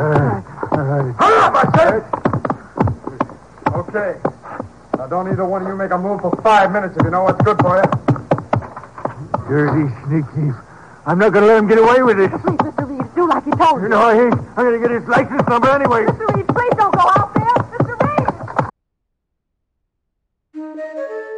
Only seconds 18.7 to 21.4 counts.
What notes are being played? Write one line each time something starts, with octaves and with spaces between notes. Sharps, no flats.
D#4
D#5
C#5
A4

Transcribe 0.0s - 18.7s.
Uh, all right. Hurry up, I said. Okay. Now, don't either one of you make a move for five minutes if you know what's good for you. Dirty sneak thief. I'm not going to let him get away with it. Please, Mr. Reeves, do like you told me. No, I ain't. I'm going to get his license number anyway. Mr. Reeves, please don't go out there. Mr. Reeves!